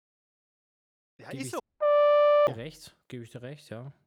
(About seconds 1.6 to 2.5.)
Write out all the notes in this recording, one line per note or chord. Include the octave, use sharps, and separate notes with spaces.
D5